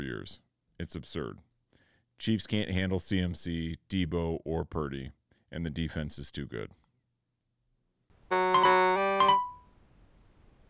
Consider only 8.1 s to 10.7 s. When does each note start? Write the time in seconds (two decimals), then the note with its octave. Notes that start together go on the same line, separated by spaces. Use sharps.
8.31 F#3
8.54 C6
8.64 F#3 B5
8.97 G3
9.20 C6
9.29 B5